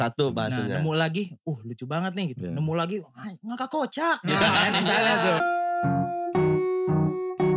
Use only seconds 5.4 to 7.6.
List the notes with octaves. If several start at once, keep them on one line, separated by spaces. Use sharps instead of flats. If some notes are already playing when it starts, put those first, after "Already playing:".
Already playing: F4
F#2 C#3 F3
F#2 D#3 F#3 F#4
F#2 D#3 F#3
D#3 F#3 F#4